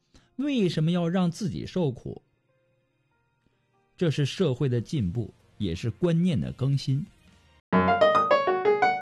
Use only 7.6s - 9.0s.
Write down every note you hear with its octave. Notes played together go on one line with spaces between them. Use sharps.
F#2
F5
D#5
D#6
C#5
F#4
G#4
F#5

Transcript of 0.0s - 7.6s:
为什么要让自己受苦？这是社会的进步，也是观念的更新，